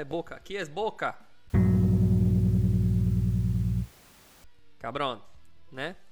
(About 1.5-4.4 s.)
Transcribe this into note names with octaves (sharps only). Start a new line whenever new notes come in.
A#1 G2 F#3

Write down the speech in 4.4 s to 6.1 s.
Cabrão, né?